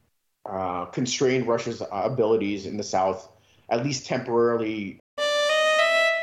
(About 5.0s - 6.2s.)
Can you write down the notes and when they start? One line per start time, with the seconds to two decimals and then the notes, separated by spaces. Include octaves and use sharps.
5.19 D5
5.49 D#5
5.79 E5